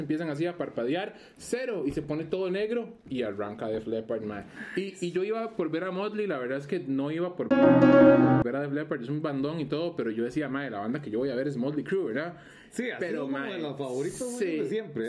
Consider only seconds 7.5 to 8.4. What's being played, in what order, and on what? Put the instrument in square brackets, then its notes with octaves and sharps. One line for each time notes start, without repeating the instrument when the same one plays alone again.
[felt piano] C#4
C3 F3 D#4
C#4
C#4
D#4
C3 D#3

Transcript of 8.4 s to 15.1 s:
ver a Def Leppard, es un bandón y todo, pero yo decía, madre, la banda que yo voy a ver es Motley Crue, ¿verdad? Sí, ha sido uno de los favoritos sí, de siempre.